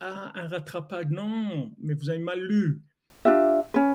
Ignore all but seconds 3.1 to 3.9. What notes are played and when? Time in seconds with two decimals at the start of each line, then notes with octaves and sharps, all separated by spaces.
3.25 D4 F4 G4 E5
3.74 C#4 B4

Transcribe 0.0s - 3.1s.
Ah, un rattrapage. Non, mais vous avez mal lu.